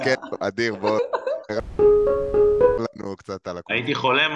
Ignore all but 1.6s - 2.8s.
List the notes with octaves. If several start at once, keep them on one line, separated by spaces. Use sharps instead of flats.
G#4
C#5
G#4
B4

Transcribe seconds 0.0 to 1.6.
כן, אדיר, בוא תספר